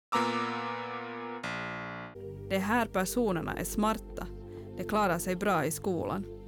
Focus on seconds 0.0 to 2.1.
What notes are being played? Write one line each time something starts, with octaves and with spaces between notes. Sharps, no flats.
A#2 A#3 B3 A#5 D6 E6
A#1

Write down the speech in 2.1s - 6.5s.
De här personerna är smarta de klarar sig bra i skolan